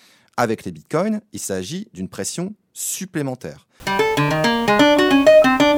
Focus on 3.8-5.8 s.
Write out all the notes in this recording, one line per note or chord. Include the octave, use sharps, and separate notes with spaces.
G3
A4
D3
D#3
A#3
G#3
D4
F#4
C#4
D#5
C4
D4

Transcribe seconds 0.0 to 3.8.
Avec les bitcoins, il s'agit d'une pression supplémentaire.